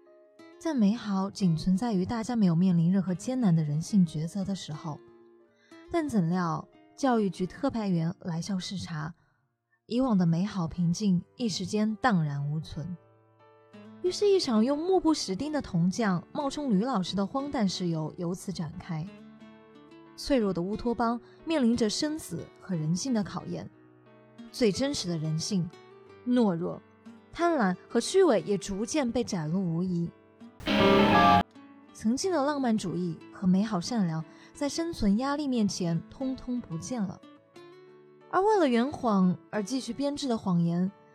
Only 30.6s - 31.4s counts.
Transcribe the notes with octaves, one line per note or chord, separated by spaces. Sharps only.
G#3 C#4 D#4
G3
A4
F#2 F5 G#5 D6